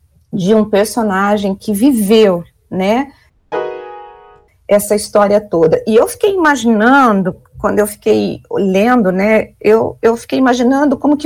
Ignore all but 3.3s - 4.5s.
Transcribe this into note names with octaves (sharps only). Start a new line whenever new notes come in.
F#4 G#4 A#4 B4 D#5 G#5